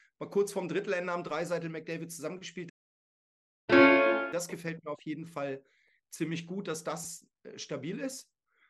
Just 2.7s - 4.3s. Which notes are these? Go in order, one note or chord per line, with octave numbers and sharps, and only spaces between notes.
A3 C#4 F4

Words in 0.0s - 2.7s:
Mal kurz vorm Drittelende haben drei Seiten McDavid zusammengespielt.